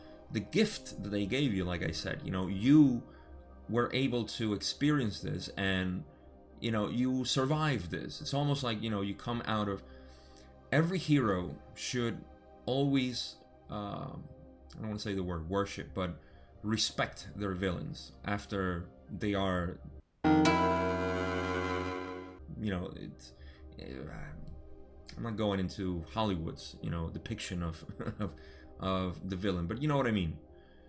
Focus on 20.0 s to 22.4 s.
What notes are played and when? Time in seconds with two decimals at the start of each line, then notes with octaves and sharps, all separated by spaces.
20.24 F2 D#3 D4
20.45 F#2 E4